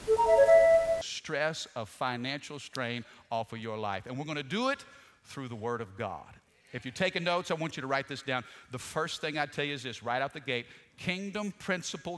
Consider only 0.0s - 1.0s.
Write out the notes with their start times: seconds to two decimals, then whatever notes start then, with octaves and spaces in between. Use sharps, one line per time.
0.08 A4
0.18 A#5
0.27 E5
0.37 C#5
0.47 E5